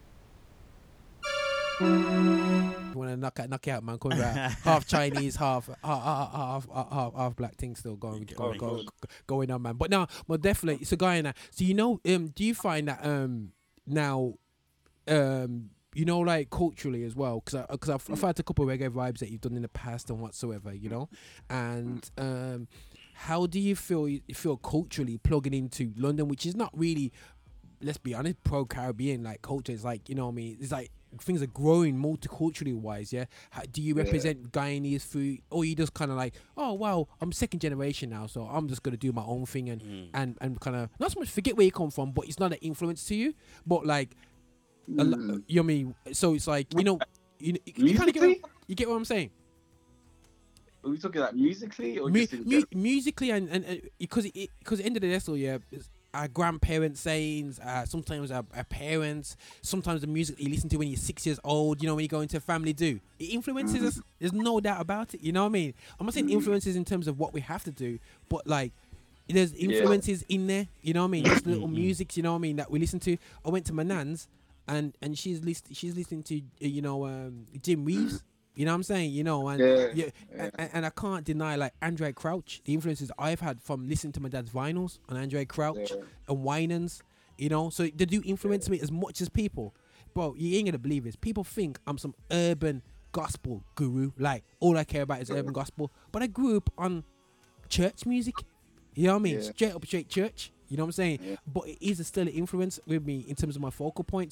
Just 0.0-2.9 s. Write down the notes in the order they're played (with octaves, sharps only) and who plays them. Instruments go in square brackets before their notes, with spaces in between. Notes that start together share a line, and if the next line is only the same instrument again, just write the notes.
[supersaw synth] C#5 D5 D6 F6
F#3 E4 E6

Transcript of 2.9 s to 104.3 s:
you want to knock, out- knock it out, man. Come out half Chinese, half, half, half, half, half, half black thing still going, get go, me. go, going on, man. But no, but definitely, it's a guy in that. So, you know, um, do you find that um now, um, you know, like culturally as well, because because I've, I've had a couple reggae vibes that you've done in the past and whatsoever, you know, and um, how do you feel you feel culturally plugging into London, which is not really let's be honest, pro Caribbean like culture is like you know I mean. It's like things are growing multiculturally wise. Yeah, How, do you Yeah. represent Guyanese food, or you just kind of like, oh wow, I'm second generation now, so I'm just gonna do my own thing and and and kind of not so much forget where you come from, but it's not an influence to you, but like, lo- Mm. you know I mean. So it's like you know, you, you, kind of get what, you get what I'm saying. Are we talking about musically or Mu- mu- musically and and because it, because the end of the day, so yeah, our grandparents' sayings, uh, sometimes our, our parents, sometimes the music you listen to when you're six years old, you know, when you go into a family do. It influences us. There's no doubt about it. You know what I mean? I'm not saying influences in terms of what we have to do, but like there's influences in there. You know what I mean? Just little music. You know what I mean? That we listen to. I went to my nan's. and and she's list she's listening to uh, you know um, Jim Reeves. You know what I'm saying? You know, and Yeah, yeah, yeah. And, and I can't deny like Andraé Crouch, the influences I've had from listening to my dad's vinyls on Andraé Crouch Yeah. and Winans. You know, so they do influence me as much as people. Bro, you ain't gonna believe this. People think I'm some urban gospel guru. Like all I care about is urban gospel. But I grew up on church music. You know what I mean? Straight up straight church. You know what I'm saying? Yeah. But it is a still an influence with me in terms of my focal point.